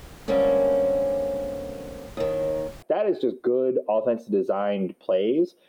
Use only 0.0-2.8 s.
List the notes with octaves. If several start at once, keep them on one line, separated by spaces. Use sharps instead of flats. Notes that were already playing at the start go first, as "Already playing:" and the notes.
D3 G3 G#3 A#3 C4 C#4
D#2 D#3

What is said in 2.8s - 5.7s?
that is just good offensive designed plays